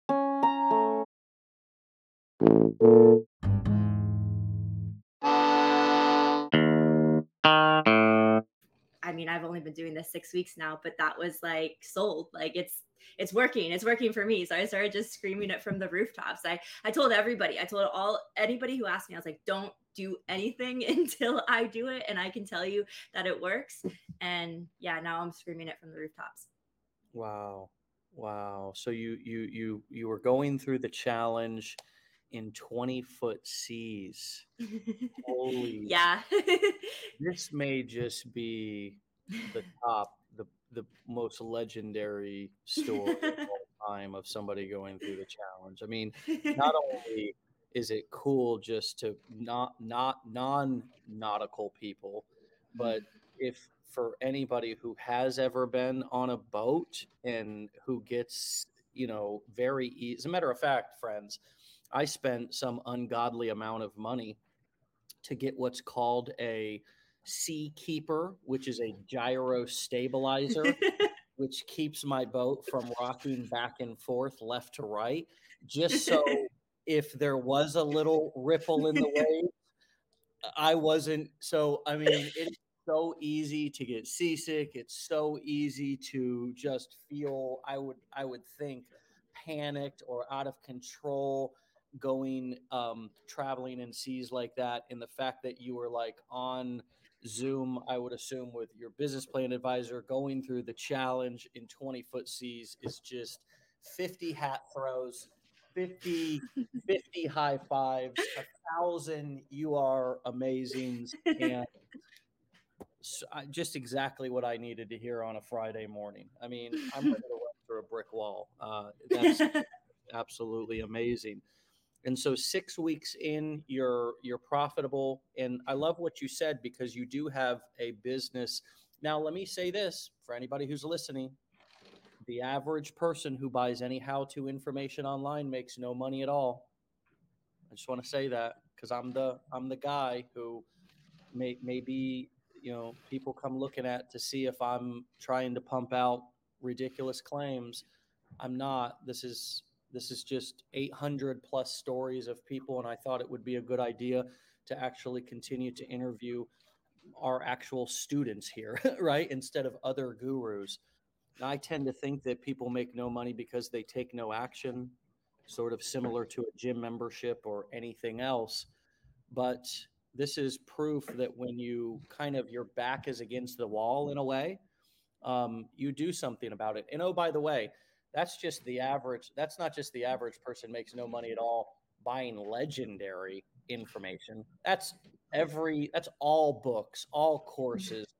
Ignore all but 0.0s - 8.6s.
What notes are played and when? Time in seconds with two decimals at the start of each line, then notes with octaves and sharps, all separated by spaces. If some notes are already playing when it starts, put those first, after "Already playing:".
0.09 C#4
0.43 A#5
0.71 A3
2.40 A1
2.81 A#2 A4
3.43 G#1 G2
3.65 E2 G#2
5.24 D3 B3 A5
6.54 D#2
7.45 D#3
7.86 A2